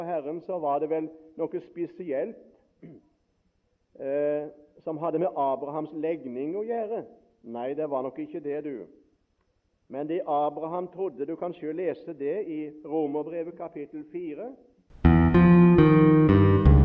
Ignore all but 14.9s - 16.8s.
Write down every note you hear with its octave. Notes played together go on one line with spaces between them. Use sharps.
E2
F3
D#3
G2
C#2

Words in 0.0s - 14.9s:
Herren, så var det vel noe spesielt eh, som hadde med Abrahams legning å gjøre. Nei, det var nok ikke det, du. Men det Abraham trodde Du kan selv lese det i Romerbrevet kapittel 4.